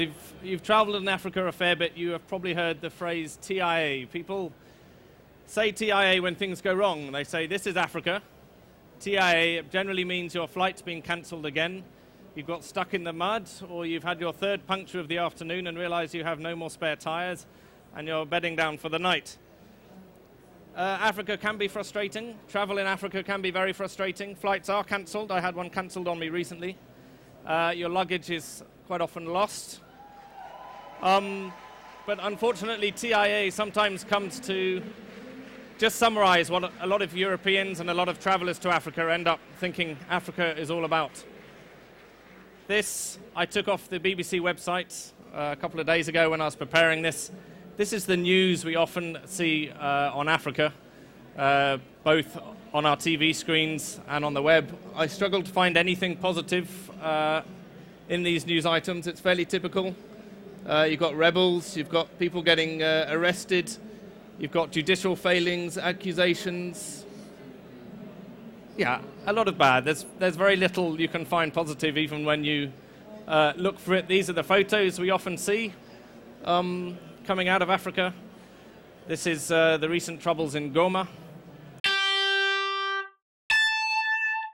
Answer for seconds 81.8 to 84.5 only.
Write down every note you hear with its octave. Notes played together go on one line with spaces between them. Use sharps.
G4
A5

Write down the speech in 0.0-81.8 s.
If you've travelled in Africa a fair bit, you have probably heard the phrase TIA. People say TIA when things go wrong. They say, This is Africa. TIA generally means your flight's been cancelled again. You've got stuck in the mud, or you've had your third puncture of the afternoon and realised you have no more spare tyres and you're bedding down for the night. Uh, Africa can be frustrating. Travel in Africa can be very frustrating. Flights are cancelled. I had one cancelled on me recently. Uh, your luggage is quite often lost. Um, but unfortunately, TIA sometimes comes to just summarize what a lot of Europeans and a lot of travelers to Africa end up thinking Africa is all about. This I took off the BBC website uh, a couple of days ago when I was preparing this. This is the news we often see uh, on Africa, uh, both on our TV screens and on the web. I struggle to find anything positive uh, in these news items. It's fairly typical. Uh, you've got rebels, you've got people getting uh, arrested, you've got judicial failings, accusations. Yeah, a lot of bad. There's, there's very little you can find positive even when you uh, look for it. These are the photos we often see um, coming out of Africa. This is uh, the recent troubles in Goma.